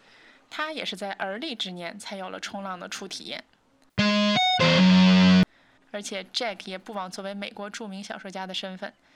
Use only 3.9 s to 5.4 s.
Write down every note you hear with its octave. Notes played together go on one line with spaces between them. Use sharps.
G#3
F#5
E2 C5
F#2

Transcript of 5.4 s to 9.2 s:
而且，Jack 也不枉作为美国著名小说家的身份，